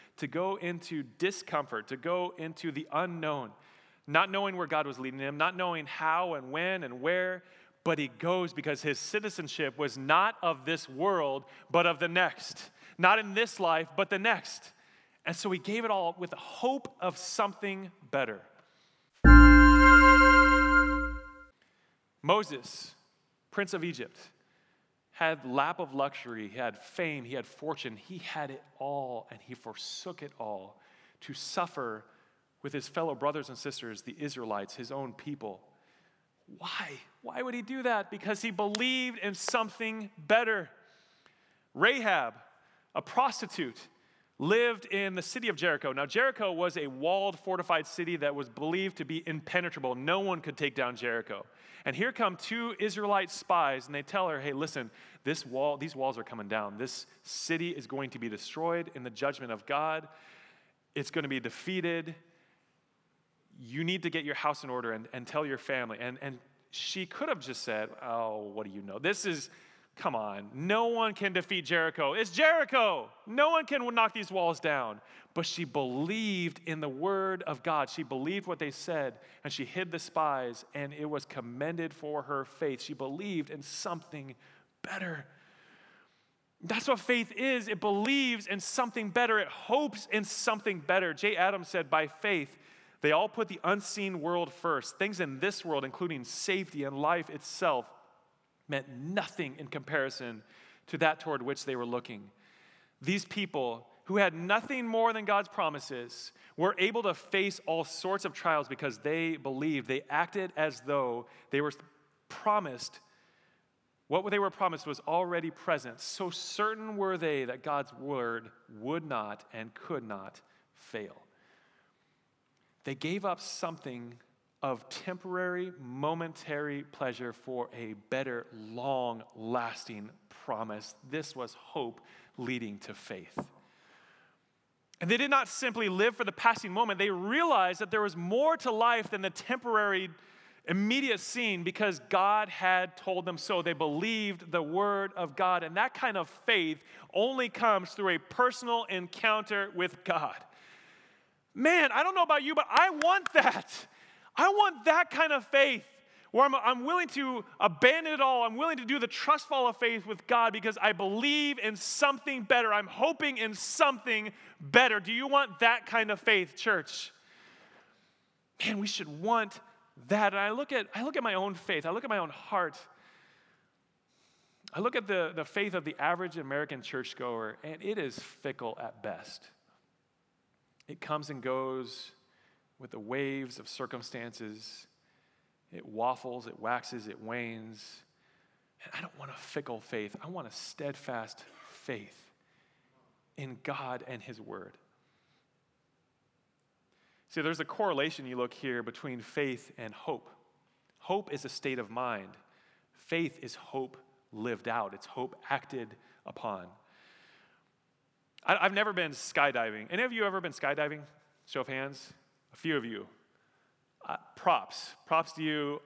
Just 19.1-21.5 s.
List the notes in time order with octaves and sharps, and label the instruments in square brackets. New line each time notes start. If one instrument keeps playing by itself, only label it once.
[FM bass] A1 [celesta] D4 G6 A6 [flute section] C5 F6